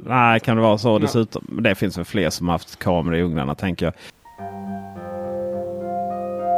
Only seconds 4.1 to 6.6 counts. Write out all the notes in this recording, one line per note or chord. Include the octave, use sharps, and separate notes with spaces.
A#5
G2 G5
G2 G5
F2 G5
C3
G2
F4
C3 D#5
D#4 F5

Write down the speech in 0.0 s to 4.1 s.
Nej, kan det vara så Nej. dessutom? Men Det finns väl fler som haft kameror i ugnarna tänker jag.